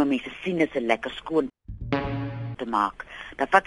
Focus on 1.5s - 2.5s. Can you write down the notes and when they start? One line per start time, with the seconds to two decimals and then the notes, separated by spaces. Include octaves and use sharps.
1.68 G#2
1.81 A#2
1.92 C#3
2.04 A#2